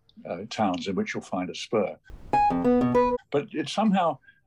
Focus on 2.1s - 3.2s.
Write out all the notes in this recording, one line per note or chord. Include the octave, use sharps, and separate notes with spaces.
G#5
F2
B3
B2
B4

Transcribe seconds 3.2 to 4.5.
But it somehow,